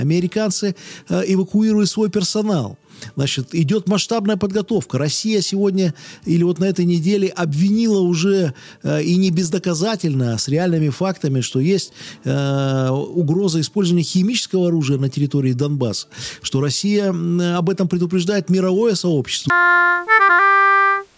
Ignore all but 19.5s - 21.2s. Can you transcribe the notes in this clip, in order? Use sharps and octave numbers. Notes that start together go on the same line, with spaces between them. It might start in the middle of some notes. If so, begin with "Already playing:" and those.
Already playing: F4
A4
G4
F4
G4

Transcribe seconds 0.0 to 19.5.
Американцы э, эвакуируют свой персонал. Значит, идет масштабная подготовка. Россия сегодня или вот на этой неделе обвинила уже э, и не бездоказательно, а с реальными фактами, что есть э, угроза использования химического оружия на территории Донбасса, что Россия э, об этом предупреждает мировое сообщество.